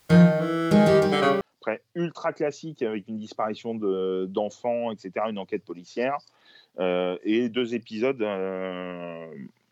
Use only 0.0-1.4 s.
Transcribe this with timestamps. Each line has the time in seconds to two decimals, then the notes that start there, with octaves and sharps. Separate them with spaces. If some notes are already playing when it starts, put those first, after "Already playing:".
0.10 D#3 F3 F4
0.40 E3
0.71 D#3 G#3 G#4
0.86 G3 G4
1.02 G3 G4
1.12 D3
1.22 C#3